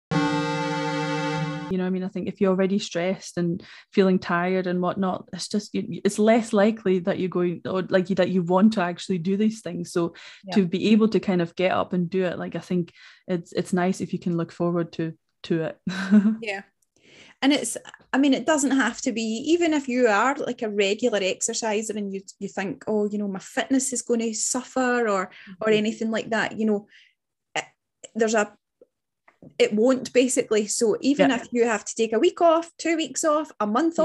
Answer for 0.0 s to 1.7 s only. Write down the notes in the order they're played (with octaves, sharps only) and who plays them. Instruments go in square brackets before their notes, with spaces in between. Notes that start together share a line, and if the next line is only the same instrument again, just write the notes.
[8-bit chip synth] D#3 F3 D4